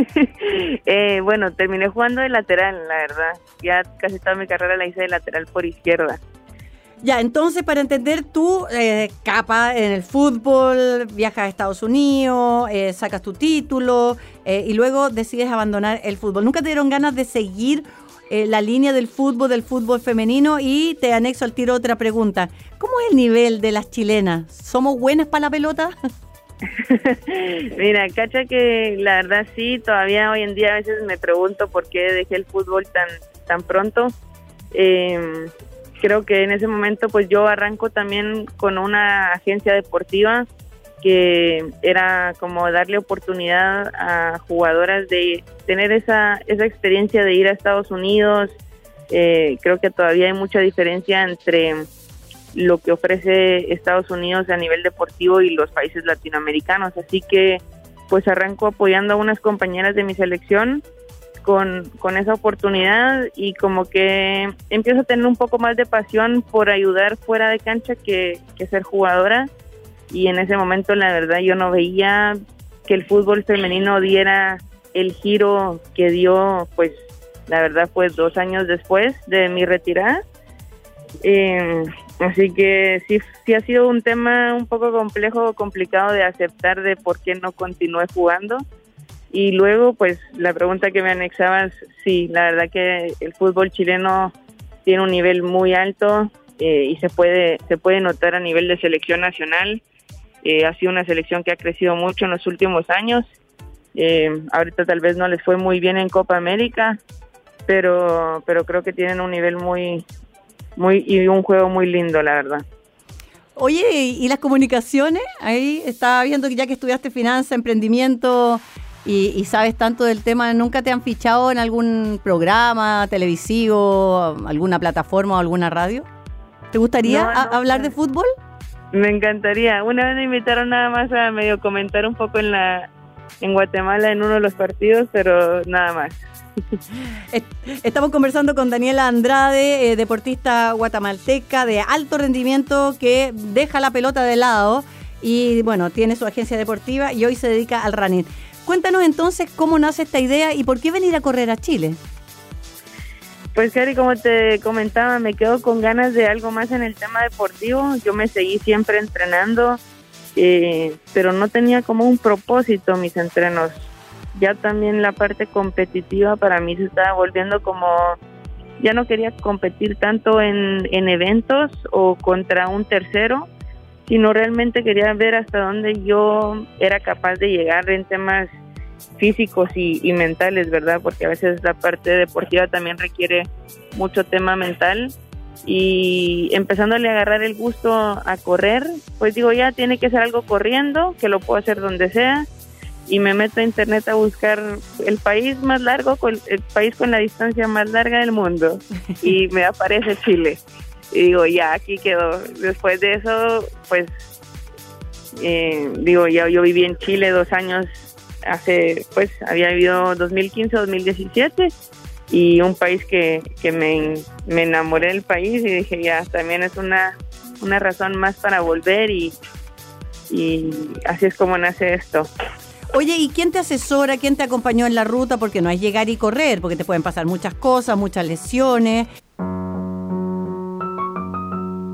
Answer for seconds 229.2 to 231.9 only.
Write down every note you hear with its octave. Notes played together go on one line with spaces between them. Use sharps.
F#2
F#2
F#3
F#3
F#3 E6
C#6
F#2 D6
D#6
F#3 E6